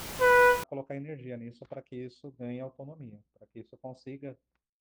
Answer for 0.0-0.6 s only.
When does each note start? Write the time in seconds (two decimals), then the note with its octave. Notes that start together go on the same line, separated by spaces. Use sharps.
0.21 B4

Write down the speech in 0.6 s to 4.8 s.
colocar energia nisso para que isso ganhe autonomia, para que isso consiga